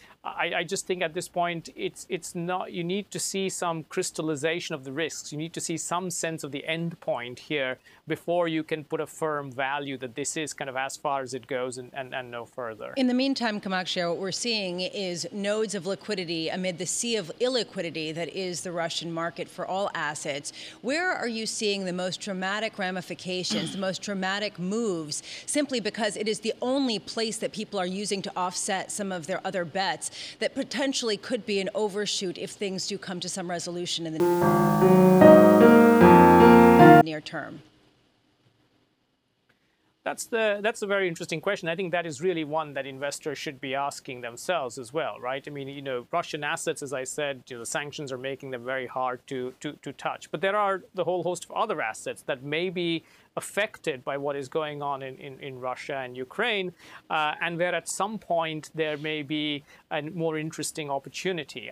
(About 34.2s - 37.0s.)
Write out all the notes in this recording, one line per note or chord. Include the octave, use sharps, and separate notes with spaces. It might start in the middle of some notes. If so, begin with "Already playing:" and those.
Already playing: F3
G#1
F#3
G#2 D#4 D#5
A#3
F2
A#3
D#3 F4 F5